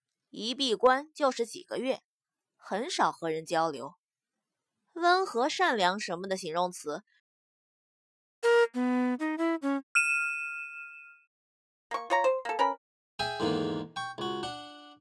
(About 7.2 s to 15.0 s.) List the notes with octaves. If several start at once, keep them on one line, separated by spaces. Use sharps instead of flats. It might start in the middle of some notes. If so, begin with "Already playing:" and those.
A#4
B3
D#4
E4
C#4
F6 D#7 E7
A#3 C#6
F4 C#5 A#5
C5
A#3 A4
C#4 A#4 B4 B5
G#4 E5 G5 G#5
E2 G#2 D3 D#3 A#3
G5 C#6
C#2 F#4
D4 F#5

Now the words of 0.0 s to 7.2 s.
一闭关就是几个月，很少和人交流。温和、善良什么的形容词